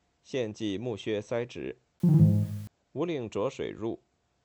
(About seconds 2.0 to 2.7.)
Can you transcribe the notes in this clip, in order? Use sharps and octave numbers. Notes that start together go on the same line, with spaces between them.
F3
D#3
E3
G#2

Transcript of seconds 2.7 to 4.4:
无令浊水入。